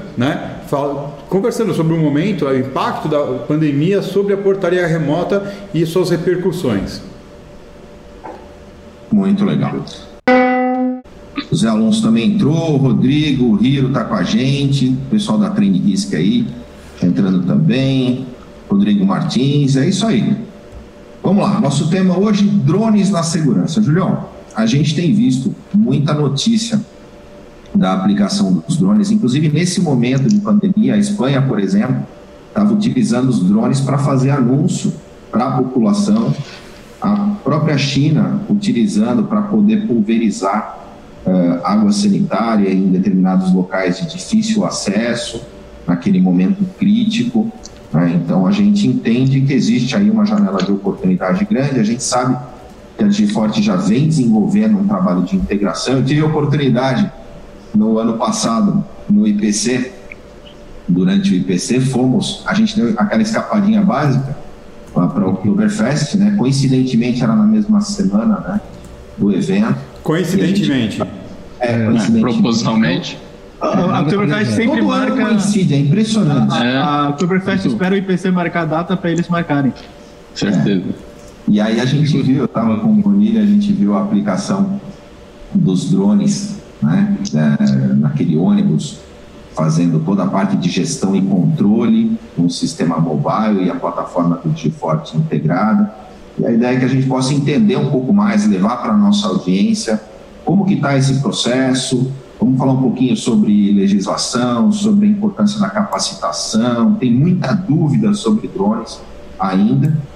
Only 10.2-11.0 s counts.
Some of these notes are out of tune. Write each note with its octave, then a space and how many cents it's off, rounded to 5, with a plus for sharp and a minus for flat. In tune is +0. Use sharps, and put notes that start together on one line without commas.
B3 +45